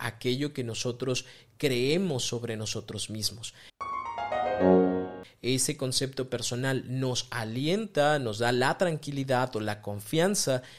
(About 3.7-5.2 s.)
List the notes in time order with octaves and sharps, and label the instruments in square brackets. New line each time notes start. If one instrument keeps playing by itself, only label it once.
[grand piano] C#6
C6
A#5
F5 G#5
D#5 F#5
C5 D#5
[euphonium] F#2 [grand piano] A#4 C#5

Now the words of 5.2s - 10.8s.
Ese concepto personal nos alienta, nos da la tranquilidad o la confianza